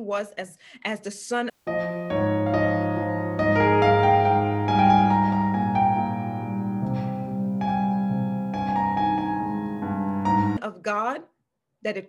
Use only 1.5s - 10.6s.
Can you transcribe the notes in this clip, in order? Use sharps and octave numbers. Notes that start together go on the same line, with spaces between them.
F3 D#5
G#2 C#5
F5
F3 D#5
F3
G#2 D#5
A#4
G#4
G#2 F5
G5
G#2 G5
G3 G#5
G5
G#5
G3 A#5
A#5
A#2 G#5
G5
A#2
G3
C3
G3
G#5
G3 G5
C3
G2 G#5
G#5
A#5
D#3 G#5
G#5
G#3
G2
G#2 A#5